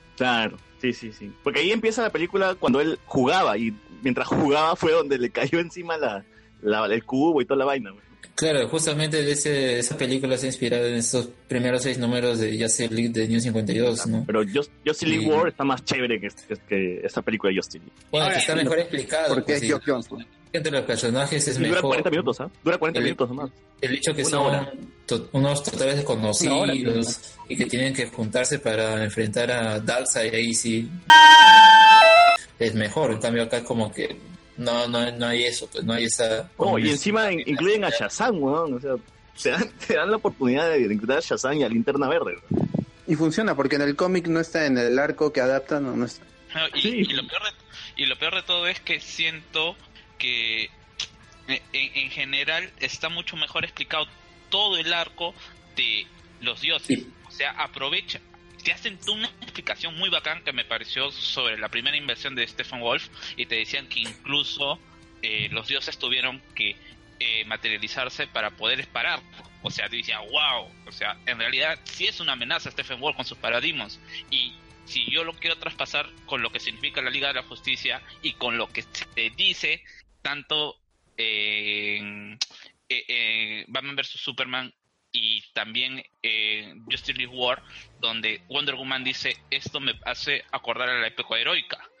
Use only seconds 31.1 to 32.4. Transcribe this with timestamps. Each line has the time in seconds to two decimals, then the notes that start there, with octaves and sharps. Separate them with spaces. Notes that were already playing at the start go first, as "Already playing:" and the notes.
Already playing: A#5 G6
31.42 A5
31.86 E6
32.02 E5
32.16 F5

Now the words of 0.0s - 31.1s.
Claro, sí, sí, sí. Porque ahí empieza la película cuando él jugaba y mientras jugaba fue donde le cayó encima la, la- el cubo y toda la vaina. güey. Claro, justamente de ese, esa película se ha inspirado en estos primeros seis números de Justice League de New 52, ¿no? Pero Just- Justice League Sí. War está más chévere que, que, que esta película de Justice League. Bueno, Ahora, que está mejor explicado. Porque pues, es sí. Geoff Jones. pues. Entre los personajes es Y dura mejor. 40 minutos, ¿ah? Dura 40 El- minutos nomás. El hecho que Una son to- unos totales desconocidos y que tienen que juntarse para enfrentar a Darkseid, ahí sí